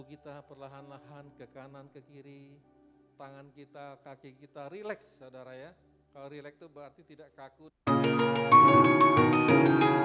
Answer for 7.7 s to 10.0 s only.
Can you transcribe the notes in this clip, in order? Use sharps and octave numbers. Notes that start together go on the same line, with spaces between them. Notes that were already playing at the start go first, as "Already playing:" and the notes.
A#2 C#3 D#5
A#4
A#4
A#4
B2 D#3 C#6
C#3 E3
C#5
B2 D#3
C#5
C#6
B2 D#3 A#4
D#5
C#3 E3 A#4
G5
G#4